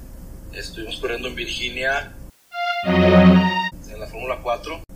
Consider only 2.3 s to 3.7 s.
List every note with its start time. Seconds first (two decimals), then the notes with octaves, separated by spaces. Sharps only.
2.50 F5
2.82 F2 F#3 D#5
3.29 A#5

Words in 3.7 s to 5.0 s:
en la Fórmula 4.